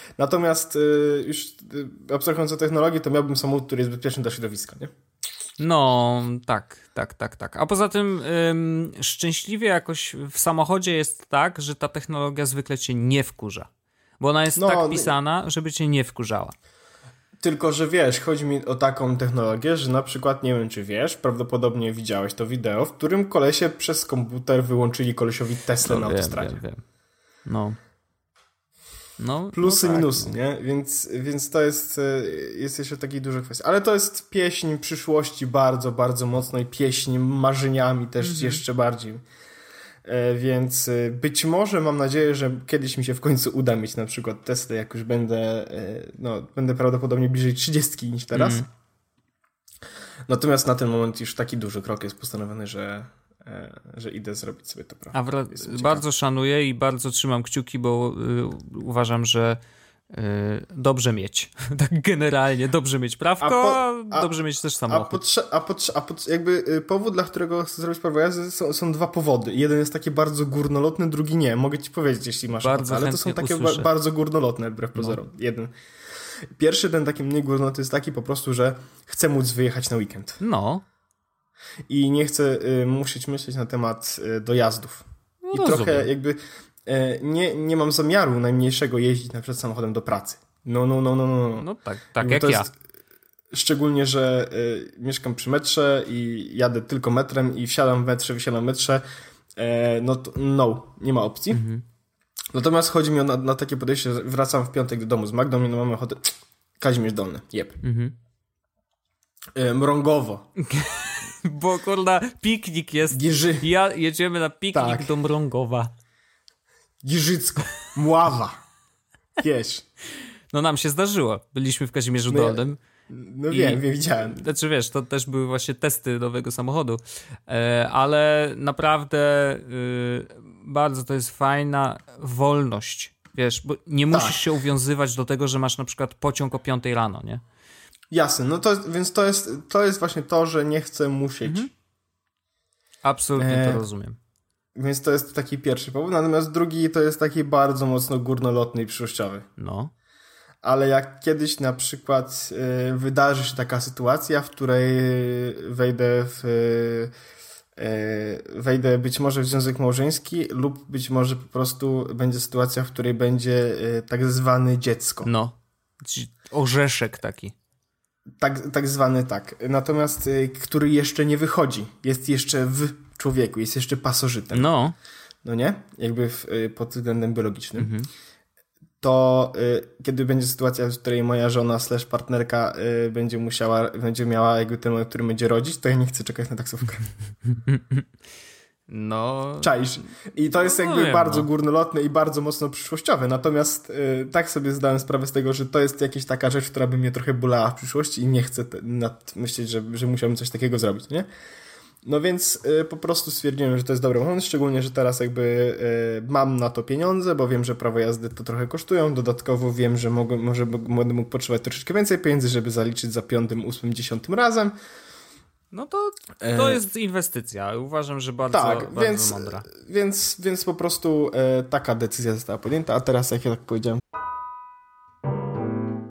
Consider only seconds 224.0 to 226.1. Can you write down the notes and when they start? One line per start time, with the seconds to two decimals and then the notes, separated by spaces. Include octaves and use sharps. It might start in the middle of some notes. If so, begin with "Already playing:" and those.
224.13 B5 D#6 F#6
225.24 C#2 G3 A#3
225.54 A2 B3 G4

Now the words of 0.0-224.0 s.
Natomiast e, już e, abstrahując od technologii, to miałbym samochód, który jest bezpieczny dla środowiska, nie? No, tak, tak, tak, tak. A poza tym ym, szczęśliwie jakoś w samochodzie jest tak, że ta technologia zwykle cię nie wkurza. Bo ona jest No, tak pisana, żeby cię nie wkurzała. Tylko, że wiesz, chodzi mi o taką technologię, że na przykład, nie wiem czy wiesz, prawdopodobnie widziałeś to wideo, w którym kolesie przez komputer wyłączyli kolesiowi Tesla na wiem, autostradzie. wiem, wiem. No. No, Plusy, no tak. minusy, nie? Więc, więc to jest, e, jest jeszcze takiej dużej kwestii. Ale to jest pieśń przyszłości bardzo, bardzo mocno i pieśń marzeniami też Mhm. jeszcze bardziej. E, Więc e, być może mam nadzieję, że kiedyś mi się w końcu uda mieć na przykład Tesla, jak już będę, e, no, będę prawdopodobnie bliżej 30 niż teraz. Mhm. Natomiast na ten moment już taki duży krok jest postanowiony, że, e, że idę zrobić sobie to prawo. A ciekawe. bardzo szanuję i bardzo trzymam kciuki, bo y, uważam, że y, dobrze mieć. tak generalnie, dobrze mieć prawko, A po- a dobrze mieć też A, samochód. a, potrze- a potrze- jakby y, powód, dla którego chcę zrobić prawo jazdy są, są dwa powody. Jeden jest taki bardzo górnolotny, drugi nie. Mogę ci powiedzieć, jeśli masz Bardzo ochotę, ale to są takie ba-. No. bardzo górnolotne, wbrew pozorom. Jeden. Pierwszy, ten taki mniej górnolotny jest taki po prostu, że chcę móc wyjechać na weekend. No, I nie chcę y, musieć myśleć na temat y, dojazdów. no I rozumiem. trochę jakby nie, nie mam zamiaru najmniejszego jeździć na przykład samochodem do pracy. No, no, no, no, no. no. No tak, tak jak to ja. jest- Szczególnie, że y, mieszkam przy metrze i jadę tylko metrem i wsiadam w metrze, wysiadam w metrze, e, no to no, nie ma opcji. Mhm. Natomiast chodzi mi o na, na takie podejście, że wracam w piątek do domu z Magdą i no mamy ochotę, Kazimierz Dolny, jeb. Mhm. E, Mrągowo, Bo kurna, piknik jest. Giży, Ja jedziemy na piknik Tak. do Mrągowa. Giżycko, Mława, wiesz. No nam się zdarzyło. Byliśmy w Kazimierzu No Dolnym. No wiem, wiem, widziałem. Znaczy wiesz, to też były właśnie testy nowego samochodu, e, ale naprawdę y, bardzo to jest fajna wolność. Wiesz, bo nie musisz Tak. się uwiązywać do tego, że masz na przykład pociąg o 5 rano, nie? Jasne, no to, więc to jest, to jest właśnie to, że nie chcę musieć. Mhm. Absolutnie E, to rozumiem. Więc to jest taki pierwszy powód. Natomiast drugi to jest taki bardzo mocno górnolotny i przyszłościowy. No. Ale jak kiedyś na przykład y, wydarzy się taka sytuacja, w której wejdę w. y, wejdę być może w związek małżeński, lub być może po prostu będzie sytuacja, w której będzie y, tak zwany dziecko. No. Orzeszek taki. Tak, tak zwany tak. Natomiast y, który jeszcze nie wychodzi. Jest jeszcze w człowieku, jest jeszcze pasożytem. No. No nie? Jakby w, y, pod względem biologicznym. Mhm. To y, kiedy będzie sytuacja, w której moja żona slash partnerka y, będzie musiała, będzie miała jakby ten moment, który będzie rodzić, to ja nie chcę czekać na taksówkę. No. Czaisz. I to jest No jakby wiem, bardzo no. górnolotne i bardzo mocno przyszłościowe. Natomiast y, tak sobie zdałem sprawę z tego, że to jest jakaś taka rzecz, która by mnie trochę bolała w przyszłości i nie chcę te, nad, myśleć, że, że musiałbym coś takiego zrobić, nie? No więc y, po prostu stwierdziłem, że to jest dobry moment, szczególnie, że teraz jakby y, mam na to pieniądze, bo wiem, że prawo jazdy to trochę kosztują. Dodatkowo wiem, że mogę, może będę mógł potrzebować troszeczkę więcej pieniędzy, żeby zaliczyć za piątym, ósmym, dziesiątym razem. No to, to E, jest inwestycja. Uważam, że bardzo, Tak, bardzo więc, mądra. więc, więc po prostu e, taka decyzja została podjęta, a teraz jak ja tak powiedziałem